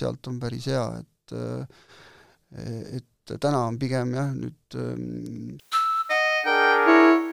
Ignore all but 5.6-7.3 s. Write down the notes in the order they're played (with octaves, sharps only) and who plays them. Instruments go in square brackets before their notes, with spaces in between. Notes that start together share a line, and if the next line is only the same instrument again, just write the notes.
[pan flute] E6
[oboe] D#5 [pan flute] F#5
[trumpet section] D4 G#4 A#4 [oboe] G5
[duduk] E4 [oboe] C#5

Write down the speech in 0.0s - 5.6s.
sealt on päris hea, et et täna on pigem jah, nüüd